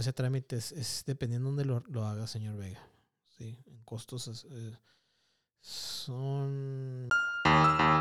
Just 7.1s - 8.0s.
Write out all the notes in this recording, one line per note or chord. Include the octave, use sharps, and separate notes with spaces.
F6
D#2
E6
D#2